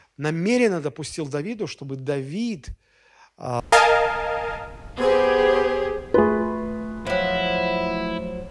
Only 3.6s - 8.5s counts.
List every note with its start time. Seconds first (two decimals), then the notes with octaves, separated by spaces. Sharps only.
3.72 A#4 D#5 F5 G#5 A5
4.99 B3 G4 G#4 C5
6.14 A3 F4 G#4 B4
7.06 F3 F#3 E4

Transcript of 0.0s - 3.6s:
намеренно допустил Давиду, чтобы Давид–